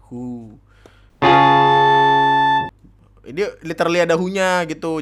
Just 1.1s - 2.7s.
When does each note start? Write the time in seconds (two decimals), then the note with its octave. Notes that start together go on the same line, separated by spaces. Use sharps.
1.22 C#3 F4 G#4 A5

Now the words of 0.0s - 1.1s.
Hu.